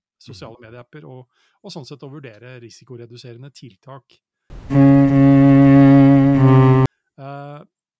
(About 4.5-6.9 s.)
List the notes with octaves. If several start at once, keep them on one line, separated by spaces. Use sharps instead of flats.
C#3
C#3
C3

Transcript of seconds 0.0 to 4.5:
sosiale medieapper, og, og sånn sett å vurdere risikoreduserende tiltak.